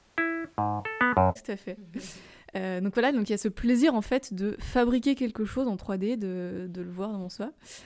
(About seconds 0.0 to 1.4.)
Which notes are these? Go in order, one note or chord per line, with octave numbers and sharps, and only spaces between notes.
E4
G#2
A4
B3
F#2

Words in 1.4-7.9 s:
Tout à fait. Euh, donc voilà, donc il y a ce plaisir en fait de fabriquer quelque chose en 3D, de, de le voir devant soi.